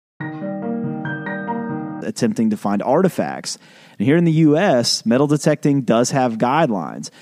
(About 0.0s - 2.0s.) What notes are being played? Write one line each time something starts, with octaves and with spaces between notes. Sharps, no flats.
D#3 A#6
G3
A#3
D#3
D#3 G6
G3 A#6
A#3 A#5
D#3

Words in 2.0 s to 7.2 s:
attempting to find artifacts. And here in the US, metal detecting does have guidelines.